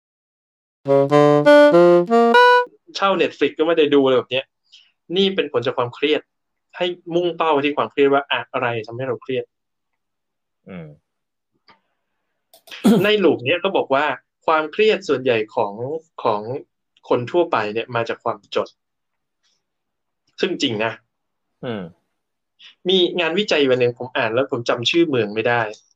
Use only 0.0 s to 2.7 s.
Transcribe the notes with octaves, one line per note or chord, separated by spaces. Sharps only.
C#3
D3
D4
F3
A#3
B4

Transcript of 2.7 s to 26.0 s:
เช่าเน็ตฟลิกก็ไม่ได้ดูอะไรแบบเนี้ยนี่เป็นผลจากความเครียดให้มุ่งเป้าไปที่ความเครียดว่าอะไรทำให้เราเครียดอืมในลูปเนี้ยก็บอกว่าความเครียดส่วนใหญ่ของของคนทั่วไปเนี่ยมาจากความจนซึ่งจริงนะอืมมีงานวิจัยวันหนึ่งผมอ่านแล้วผมจำชื่อเมืองไม่ได้